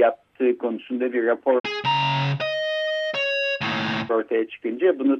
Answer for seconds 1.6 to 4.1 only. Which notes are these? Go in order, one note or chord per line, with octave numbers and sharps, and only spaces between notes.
G#4
C#3 A#5
D#5
C#5
D#2 A2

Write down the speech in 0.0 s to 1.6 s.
yaptığı konusunda bir rapor